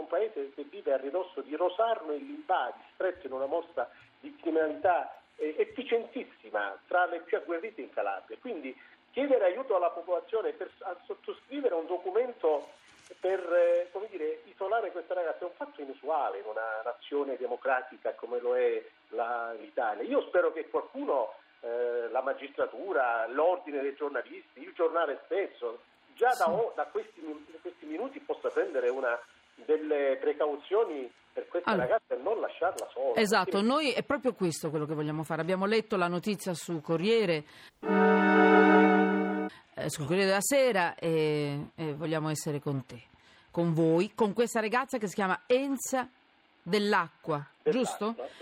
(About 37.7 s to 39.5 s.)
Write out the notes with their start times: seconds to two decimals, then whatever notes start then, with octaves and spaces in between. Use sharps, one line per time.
37.86 G3 D#4 A4 F#5